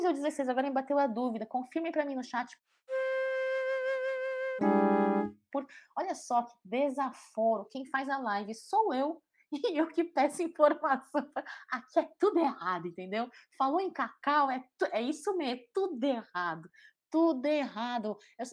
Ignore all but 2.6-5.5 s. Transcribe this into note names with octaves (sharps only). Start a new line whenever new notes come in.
C5
G3 G#3 D4 E4 G#4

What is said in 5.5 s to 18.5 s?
por olha só que desaforo. Quem faz a live sou eu. E eu que peço informação. Aqui é tudo errado, entendeu? Falou em cacau, é, é isso mesmo, é tudo errado. Tudo errado. Eu,